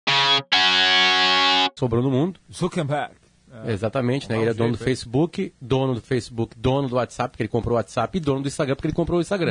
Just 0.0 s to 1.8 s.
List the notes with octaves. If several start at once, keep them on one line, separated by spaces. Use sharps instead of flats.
C#3
C#4 F#4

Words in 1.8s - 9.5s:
sobrou no mundo. Zuckerberg. É. Exatamente, né? Ele é dono do Facebook, dono do Facebook, dono do WhatsApp, porque ele comprou o WhatsApp, e dono do Instagram, porque ele comprou o Instagram.